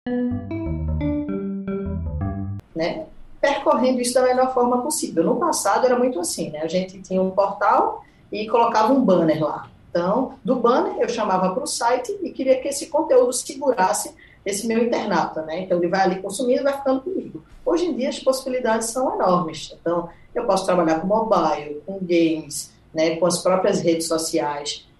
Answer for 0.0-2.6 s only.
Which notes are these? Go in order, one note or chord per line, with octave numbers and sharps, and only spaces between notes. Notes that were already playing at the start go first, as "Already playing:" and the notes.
B3
G2
E4
D#2
D#2
D4
G3
G3
E2
D2
G2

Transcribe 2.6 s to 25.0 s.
né? percorrendo isso da melhor forma possível. No passado era muito assim, né? a gente tinha um portal e colocava um banner lá. Então, do banner eu chamava para o site e queria que esse conteúdo segurasse esse meu internauta, né? Então ele vai ali consumindo e vai ficando comigo. Hoje em dia as possibilidades são enormes. Então eu posso trabalhar com mobile, com games, né, com as próprias redes sociais.